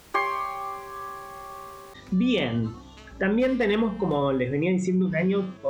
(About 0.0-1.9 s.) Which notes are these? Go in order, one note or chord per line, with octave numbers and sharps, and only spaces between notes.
G4 C#5 C6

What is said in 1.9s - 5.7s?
Bien, también tenemos, como les venía diciendo, un año